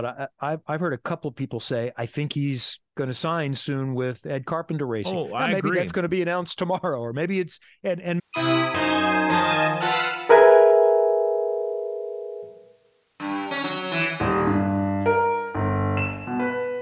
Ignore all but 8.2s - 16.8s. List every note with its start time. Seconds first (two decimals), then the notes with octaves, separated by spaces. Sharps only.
8.33 C3 E4 B5 D#6 D#7
8.74 F#2 D#4 C5 G#5 E7
9.29 D#3 F3 D#5 G#5 A5 D#7
9.80 F4 B4 F#5 A5 E6 F6
10.29 G#4 A#4 B4 E5 G#5
13.20 G2
13.51 C#4
13.64 F#3
13.91 E3
14.20 D#1
14.47 G2
15.06 A#4
15.55 G1
15.97 E7
16.27 B2
16.39 B4